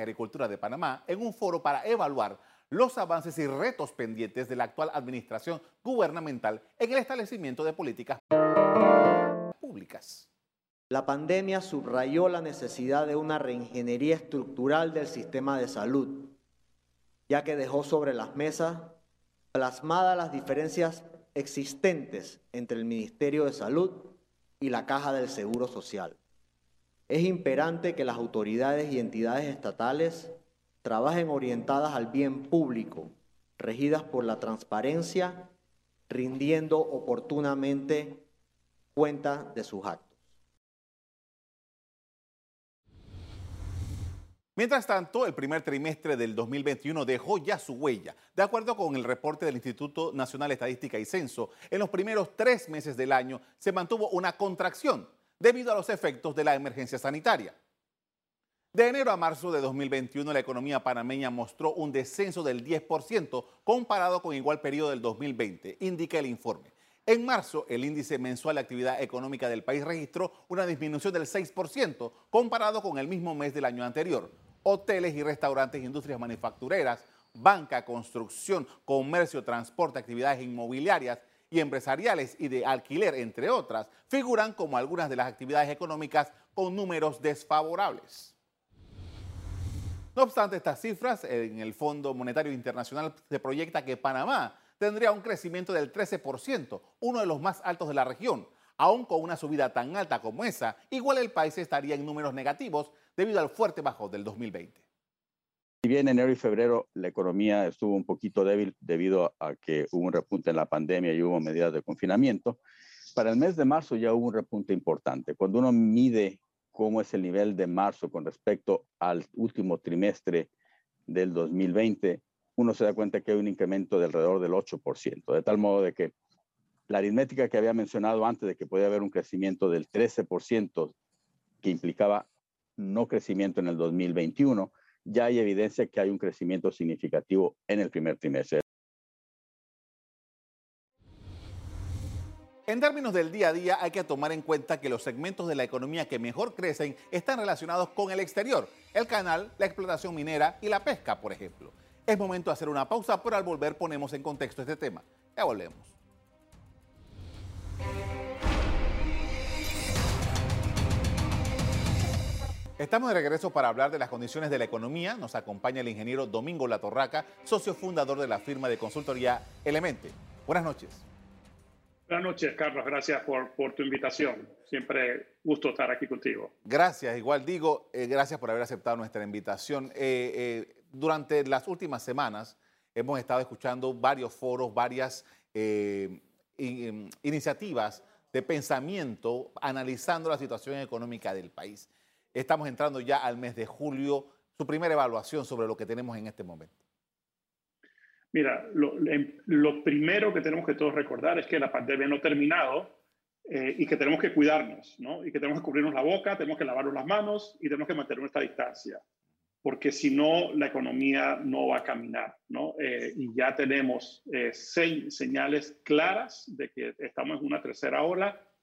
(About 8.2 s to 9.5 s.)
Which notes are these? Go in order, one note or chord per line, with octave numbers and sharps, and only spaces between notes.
D#3 F4 A4 D#5
D#3 G3
A3
D#3 G3 D4 F4 A#4 D5 F5
F3